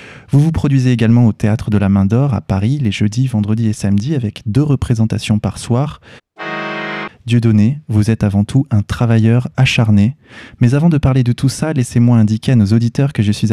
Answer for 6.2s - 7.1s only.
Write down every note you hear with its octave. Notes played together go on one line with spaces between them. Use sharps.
D#3 F#3 G#3 E4 F#4 C5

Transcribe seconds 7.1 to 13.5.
Dieudonné, vous êtes avant tout un travailleur acharné. Mais avant de parler de tout ça, laissez-moi indiquer à nos auditeurs que je suis